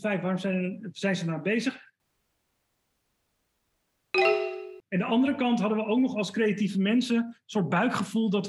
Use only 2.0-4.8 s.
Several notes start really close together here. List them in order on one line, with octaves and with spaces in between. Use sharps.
F#4 G5 E5 G#4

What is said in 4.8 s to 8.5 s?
En de andere kant hadden we ook nog als creatieve mensen een soort buikgevoel dat